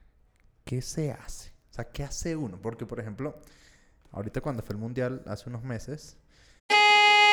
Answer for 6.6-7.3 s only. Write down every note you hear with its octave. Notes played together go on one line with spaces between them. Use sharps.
G#4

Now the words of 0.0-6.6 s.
¿qué se hace? O sea, ¿qué hace uno? Porque, por ejemplo, ahorita cuando fue el mundial hace unos meses,